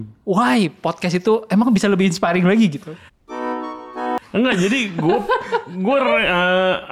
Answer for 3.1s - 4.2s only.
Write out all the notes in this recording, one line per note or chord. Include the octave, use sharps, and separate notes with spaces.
B3 D#4 F#4 A4 D6
C#6
B3 D#4 F#4 A4 G#5